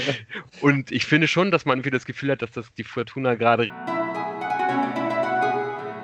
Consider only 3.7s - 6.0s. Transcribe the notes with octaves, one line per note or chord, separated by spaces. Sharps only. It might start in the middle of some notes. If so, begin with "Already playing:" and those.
Already playing: B2 F#3 A3
E4 E5
G#4 G#5
F#5
G#5
F#4 F#5
B2 A3 C#4 C#5
D4 D5
E4 E5
E4 E5
F#4 F#5
G#4 G#5
A2 F#3 A3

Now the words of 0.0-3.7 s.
und ich finde schon, dass man irgendwie das Gefühl hat, dass das die Fortuna gerade